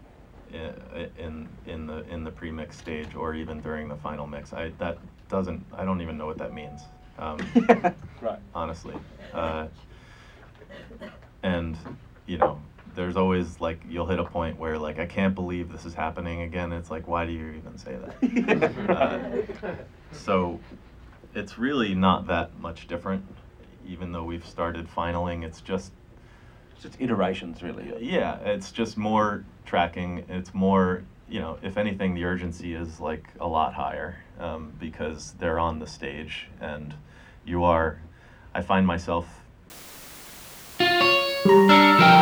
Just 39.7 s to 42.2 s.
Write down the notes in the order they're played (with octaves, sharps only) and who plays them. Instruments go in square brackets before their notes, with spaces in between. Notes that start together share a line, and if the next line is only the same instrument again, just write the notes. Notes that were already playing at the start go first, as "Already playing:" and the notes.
[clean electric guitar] F4
C#5
[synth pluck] G3 A#5
[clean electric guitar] D4 [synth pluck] E6 F6 C#7
[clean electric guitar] F3 A#4 G5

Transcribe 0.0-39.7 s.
i- in in the in the pre-mix stage or even during the final mix. I that doesn't I don't even know what that means. Um, right. honestly. Uh, and you know, there's always like you'll hit a point where like I can't believe this is happening again. It's like why do you even say that? Uh, so it's really not that much different, even though we've started finaling. It's just Just iterations, really. Yeah, it's just more tracking. It's more, you know, if anything, the urgency is like a lot higher um, because they're on the stage and you are. I find myself,